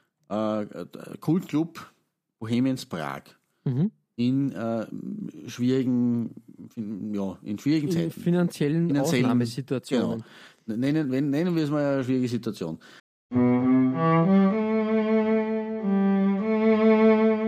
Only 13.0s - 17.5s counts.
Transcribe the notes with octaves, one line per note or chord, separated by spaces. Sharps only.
B2
C3
E3
G3
A3
G3
A3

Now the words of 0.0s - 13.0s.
äh, Kultclub Bohemians Prag Mhm. in äh, schwierigen, in, ja, in schwierigen In Zeiten. finanziellen, Finanziellen- Ausnahmesituationen. Genau. Nennen, wenn- nennen wir es mal eine schwierige Situation.